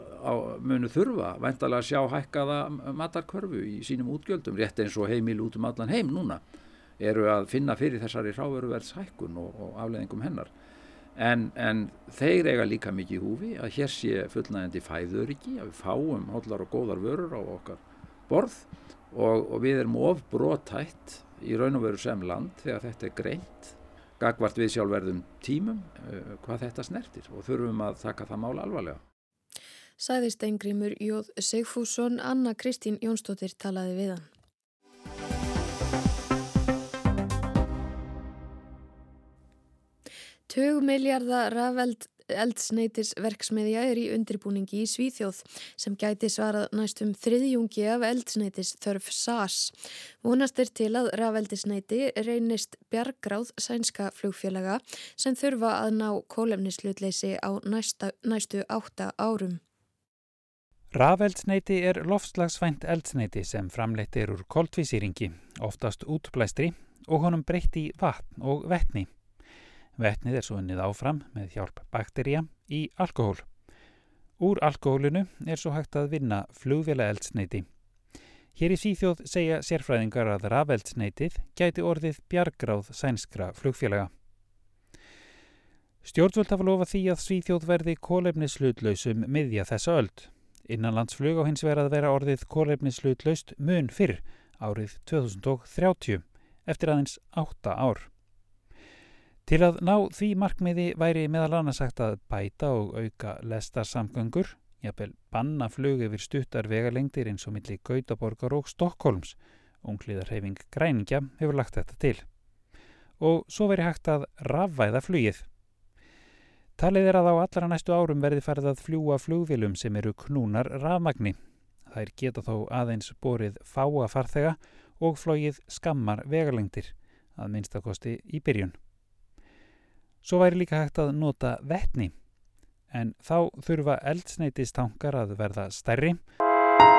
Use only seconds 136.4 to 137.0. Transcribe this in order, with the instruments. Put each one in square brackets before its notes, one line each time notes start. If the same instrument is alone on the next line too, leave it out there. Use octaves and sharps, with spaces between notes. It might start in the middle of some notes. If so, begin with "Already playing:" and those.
Already playing: [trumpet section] E4 G#4 C5 F5
[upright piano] A#5